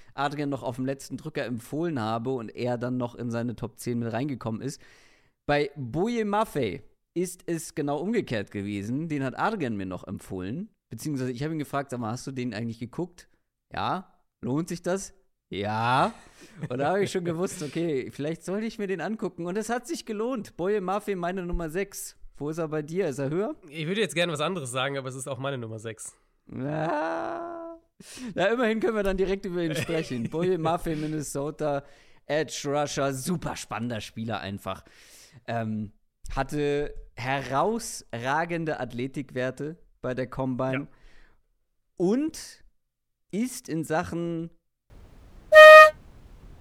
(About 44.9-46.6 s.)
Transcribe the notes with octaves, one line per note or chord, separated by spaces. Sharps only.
D#5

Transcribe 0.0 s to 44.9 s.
Adrian noch auf dem letzten Drücker empfohlen habe und er dann noch in seine Top 10 mit reingekommen ist. Bei Boye Maffei ist es genau umgekehrt gewesen. Den hat Adrian mir noch empfohlen. Beziehungsweise ich habe ihn gefragt, sag mal, hast du den eigentlich geguckt? Ja. Lohnt sich das? Ja. Und da habe ich schon gewusst, okay, vielleicht sollte ich mir den angucken. Und es hat sich gelohnt. Boye Maffei, meine Nummer 6. Wo ist er bei dir? Ist er höher? Ich würde jetzt gerne was anderes sagen, aber es ist auch meine Nummer 6. Ja. ja, immerhin können wir dann direkt über ihn sprechen. Boye Muffin, Minnesota, Edge Rusher, super spannender Spieler einfach. Ähm, hatte herausragende Athletikwerte bei der Combine ja. und ist in Sachen